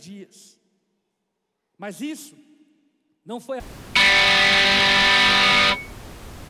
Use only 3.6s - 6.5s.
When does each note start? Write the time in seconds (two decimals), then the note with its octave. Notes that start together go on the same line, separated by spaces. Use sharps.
3.96 G3 B3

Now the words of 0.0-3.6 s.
dias. Mas isso não foi